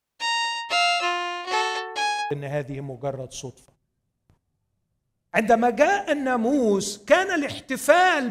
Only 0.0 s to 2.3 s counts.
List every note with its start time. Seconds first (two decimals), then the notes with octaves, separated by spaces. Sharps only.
0.20 A#5
0.69 F5 E6
1.02 F4
1.46 F#4 A4
1.96 G#5